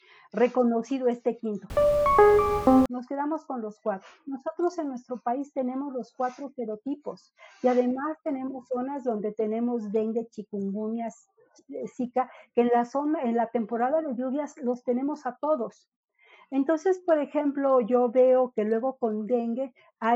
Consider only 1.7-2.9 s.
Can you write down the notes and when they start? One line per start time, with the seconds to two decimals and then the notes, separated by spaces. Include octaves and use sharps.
1.77 D5
2.06 C#6
2.19 G#4
2.39 D6
2.67 C4